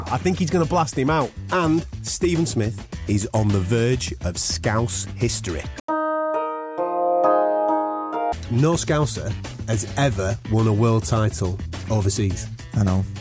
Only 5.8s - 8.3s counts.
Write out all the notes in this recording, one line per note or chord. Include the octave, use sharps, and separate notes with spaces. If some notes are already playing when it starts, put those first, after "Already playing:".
D#4
A#4 D#5
F3
G#3 D#4 G#4
D#4
A#4 F5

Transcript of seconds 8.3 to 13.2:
No Scouser has ever won a world title overseas. I know,